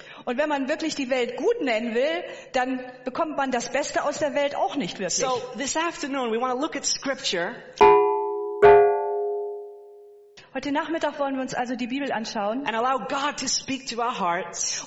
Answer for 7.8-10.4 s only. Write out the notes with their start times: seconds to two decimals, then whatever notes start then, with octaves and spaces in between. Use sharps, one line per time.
7.81 F4 G#4 F#5 A5 B5
8.62 G#4 C5 D5 F5 F#5 A5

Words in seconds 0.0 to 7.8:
Und wenn man wirklich die Welt gut nennen will, dann bekommt man das Beste aus der Welt auch nicht wirklich. So this afternoon, we want to look at scripture